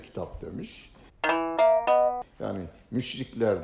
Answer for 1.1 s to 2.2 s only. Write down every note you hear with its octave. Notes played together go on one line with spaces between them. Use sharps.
D#3
E3
A#3 E5
B3 D#5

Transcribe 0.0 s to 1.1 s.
kitap demiş.